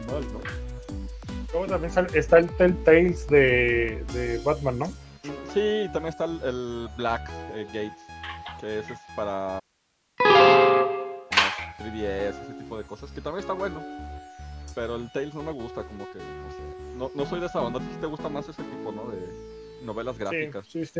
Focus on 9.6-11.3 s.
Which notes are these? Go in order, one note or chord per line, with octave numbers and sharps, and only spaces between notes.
G4 G#4 B4 C5 F5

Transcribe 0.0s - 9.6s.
mal, ¿no? Luego también sale- está el Telltales de, de Batman, ¿no? Sí, también está el, el Black eh, Gate, que ese es para